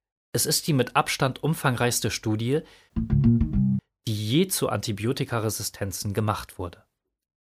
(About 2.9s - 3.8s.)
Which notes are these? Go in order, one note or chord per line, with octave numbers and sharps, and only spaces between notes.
A1
C#2 G#2
A#2
D#3
G2 C3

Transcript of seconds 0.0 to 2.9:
Es ist die mit Abstand umfangreichste Studie,